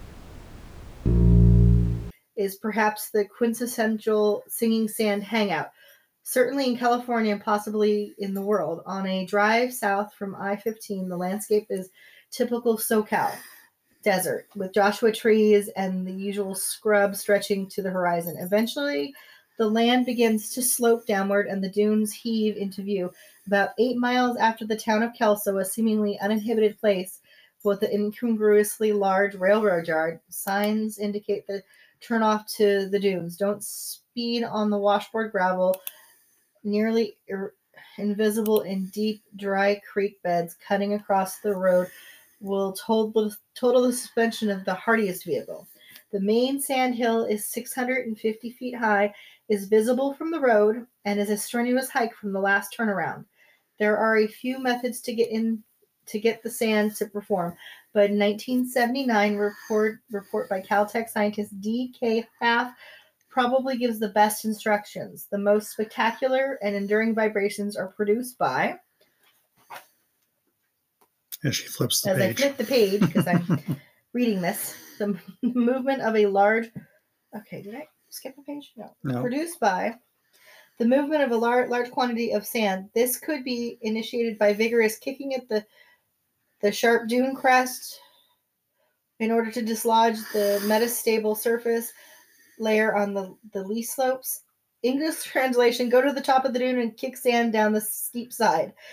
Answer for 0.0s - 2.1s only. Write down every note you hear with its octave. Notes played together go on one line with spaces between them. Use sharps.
A#1